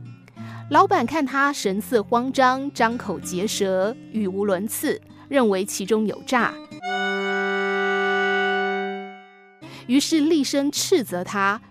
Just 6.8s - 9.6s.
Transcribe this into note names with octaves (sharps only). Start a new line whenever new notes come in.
G3 F#5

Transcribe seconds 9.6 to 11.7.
于是厉声斥责他。